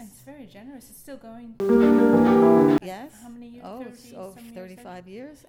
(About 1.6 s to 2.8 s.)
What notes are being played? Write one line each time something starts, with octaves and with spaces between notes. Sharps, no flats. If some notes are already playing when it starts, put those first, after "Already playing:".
Already playing: G3
A#3
D4
A#3
E3
G4
E4
D3